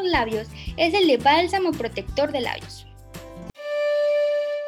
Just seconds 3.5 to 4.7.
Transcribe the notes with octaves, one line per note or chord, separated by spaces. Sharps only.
D5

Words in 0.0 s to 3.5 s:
labios es el de bálsamo protector de labios.